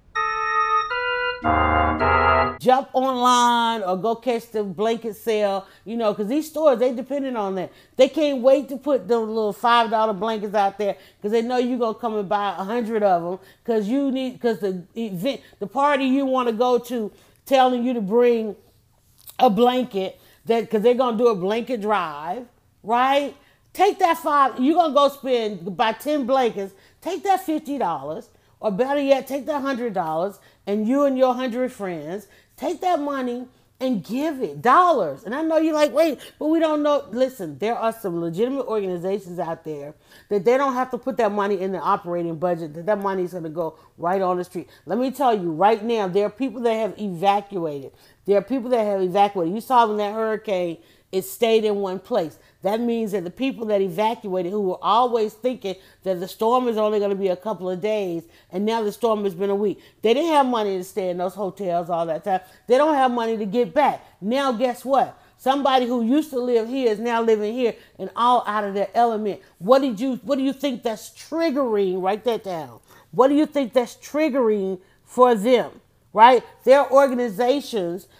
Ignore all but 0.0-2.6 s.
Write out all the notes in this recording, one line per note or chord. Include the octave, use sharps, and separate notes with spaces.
A4 D#6 A#6
B4 F6
D#2 G#2 F5
E2 C3 G#4 A#4 E5 F6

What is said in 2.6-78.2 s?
jump online or go catch the blanket sale, you know, because these stores they depending on that. They can't wait to put the little five dollar blankets out there because they know you're gonna come and buy a hundred of them because you need because the event, the party you want to go to, telling you to bring a blanket that because they're gonna do a blanket drive, right? Take that five. You're gonna go spend buy ten blankets. Take that fifty dollars or better yet, take that hundred dollars and you and your hundred friends take that money and give it dollars. And I know you're like, wait, but we don't know. Listen, there are some legitimate organizations out there that they don't have to put that money in the operating budget, that that money is going to go right on the street. Let me tell you right now, there are people that have evacuated. There are people that have evacuated. You saw when that hurricane, it stayed in one place. That means that the people that evacuated, who were always thinking that the storm is only going to be a couple of days, and now the storm has been a week, they didn't have money to stay in those hotels all that time. They don't have money to get back. Now, guess what? Somebody who used to live here is now living here and all out of their element. What did you what do you think that's triggering? Write that down. What do you think that's triggering for them? Right? There are organizations